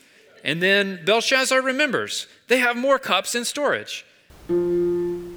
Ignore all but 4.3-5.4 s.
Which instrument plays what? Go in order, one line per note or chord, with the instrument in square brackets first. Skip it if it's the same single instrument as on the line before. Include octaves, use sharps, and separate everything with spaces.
[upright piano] F3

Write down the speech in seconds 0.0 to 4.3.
And then Belshazzar remembers they have more cups in storage.